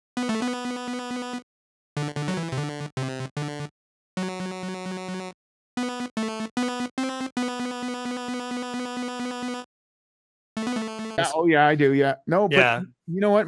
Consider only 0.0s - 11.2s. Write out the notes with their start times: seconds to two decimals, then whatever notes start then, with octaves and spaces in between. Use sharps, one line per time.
0.17 B3
0.29 A3
0.42 B3
1.97 D3
2.17 D3
2.28 F#3
2.37 E3
2.52 C3
2.58 D3
2.97 C3
3.37 D3
4.17 F#3
5.77 B3
6.17 A3
6.57 B3
6.98 C4
7.37 B3
10.57 A3
10.67 B3
10.76 A3